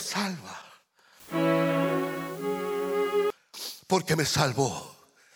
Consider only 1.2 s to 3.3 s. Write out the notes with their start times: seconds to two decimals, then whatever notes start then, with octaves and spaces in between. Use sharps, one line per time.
1.32 E3 C#4 E4
1.84 F#4
2.37 F#3 C#4 G#4
2.90 G#4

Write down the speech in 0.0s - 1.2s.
salva,